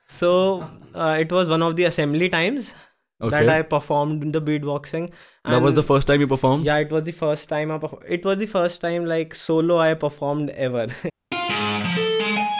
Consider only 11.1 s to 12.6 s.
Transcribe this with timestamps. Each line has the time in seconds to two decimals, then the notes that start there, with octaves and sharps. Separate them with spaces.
11.32 F4
11.49 G#2
11.85 F3
11.97 A4
12.20 G#3
12.37 G#5